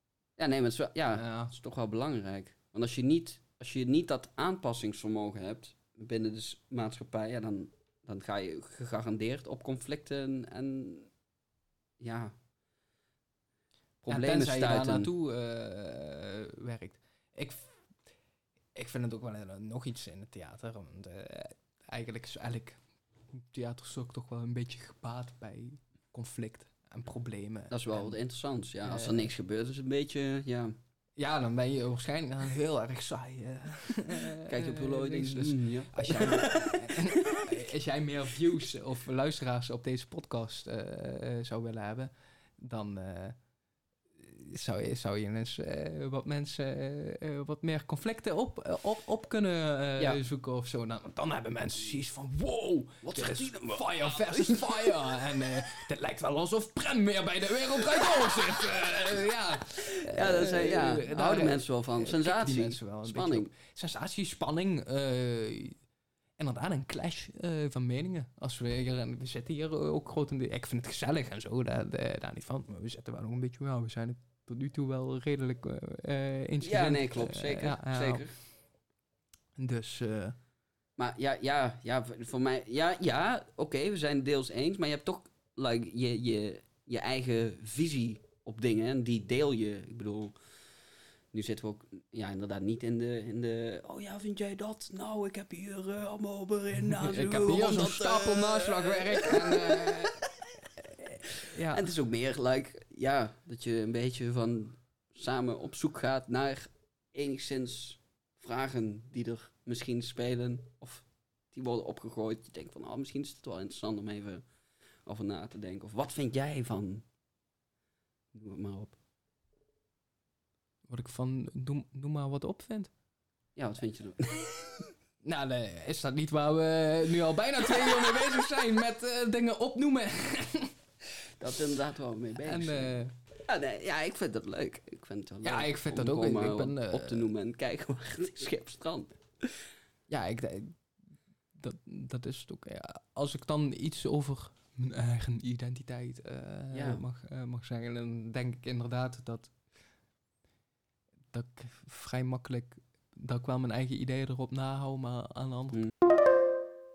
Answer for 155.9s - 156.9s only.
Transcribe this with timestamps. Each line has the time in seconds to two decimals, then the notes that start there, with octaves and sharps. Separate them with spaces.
156.02 F4
156.10 D#5
156.18 D5
156.26 C5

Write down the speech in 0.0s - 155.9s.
Ja, nee, maar het is, wel, ja, Ja. het is toch wel belangrijk. Want als je niet, als je niet dat aanpassingsvermogen hebt binnen de maatschappij, ja, dan, dan ga je gegarandeerd op conflicten en ja, Ja, problemen tenzij je daar naartoe eh, werkt. Ik, ik vind het ook wel een- nog iets in het theater. Want eh, eigenlijk is eigenlijk theaterstuk toch wel een beetje gebaat bij conflict en problemen. Dat is wel En- wat interessants. Ja, als er Eh, niks gebeurt, is het een beetje, ja, Ja, dan ben je waarschijnlijk heel erg saai. eh, kijk je op denk dus- mm, ja. als jij, als jij meer views of luisteraars op deze podcast zou willen hebben, dan zou, je, zou je eens eh, wat mensen eh, eh, wat meer conflicten op, op, op kunnen Ja. zoeken of zo. Dan, dan hebben mensen zoiets van: wow, Wat dit is nou? fire versus fire. en dit lijkt wel alsof Prem meer bij de wereld door zit. Ja, Ja, dat zijn, ja, daar houden mensen wel van. Sensatie, wel spanning. Sensatie, spanning. inderdaad, een clash van meningen. Als we hier, en we zitten hier ook de... Ik vind het gezellig en zo, daar, daar, daar niet van. Maar we zitten wel nog een beetje... Ja, we zijn het tot nu toe wel redelijk eensgezind. Ja, nee, klopt. Eh, Zeker, ja, zeker. Dus... Maar ja, ja, ja voor- mij... Ja, ja oké, we zijn deels eens. Maar je hebt toch like, je, je, je eigen visie op dingen. En die deel je. Ik bedoel... Nu zitten we ook ja, inderdaad niet in de, in de... Oh ja, vind jij dat? Nou, ik heb hier eh, allemaal erin. ik heb hier zo'n stapel naslagwerk. En, ja. En het is ook meer like, ja, dat je een beetje van samen op zoek gaat naar enigszins vragen die er misschien spelen of die worden opgegooid. Je denkt van, oh, misschien is het wel interessant om even over na te denken. Of wat vind jij van? Doe het maar op. Wat ik van... Noem, noem maar wat op vind. Ja, wat vind je dan? Nou, nee, is dat niet waar we nu al bijna twee uur mee bezig zijn met eh, dingen opnoemen? Dat is inderdaad wel mee bezig. En, eh, ja, nee, ja, ik vind dat leuk. Ik vind het wel Ja, leuk ik vind om dat ook. Ik ben, op, eh, op te noemen en kijken waar het op strand. ja, ik, dat, dat is het ook. Ja, als ik dan iets over mijn eigen identiteit eh, Ja. mag, eh, mag zeggen, dan denk ik inderdaad dat, dat ik vrij makkelijk, dat ik wel mijn eigen ideeën erop nahoud, maar aan de andere Hmm.